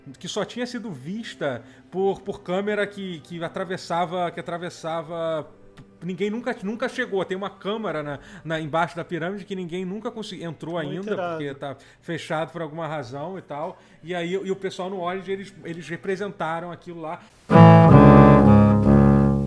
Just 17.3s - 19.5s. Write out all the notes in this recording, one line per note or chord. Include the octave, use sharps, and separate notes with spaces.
A2 E3
C#2 D3
G#2
C#2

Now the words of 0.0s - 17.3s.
que só tinha sido vista por, por câmera que, que atravessava. Que atravessava ninguém nunca, nunca chegou. Tem uma câmara na, na- embaixo da pirâmide que ninguém nunca consegui, entrou Muito ainda, irado. porque tá fechado por alguma razão e tal. E aí e o pessoal no Origin, eles, eles representaram aquilo lá.